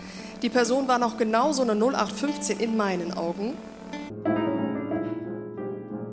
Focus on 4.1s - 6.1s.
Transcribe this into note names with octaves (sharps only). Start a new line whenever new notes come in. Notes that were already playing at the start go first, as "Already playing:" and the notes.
Already playing: A2 F3 G#3
A2 F3 G#3 E4
D#4
C#4
A2 F3 G#3 C#4
D4
A#2 F3 G#3 E4
A#2 F3 G#3
A#2 F3 G#3 G4
A#2 F3 G#3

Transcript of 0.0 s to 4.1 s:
Die Person war noch genauso eine 0815 in meinen Augen.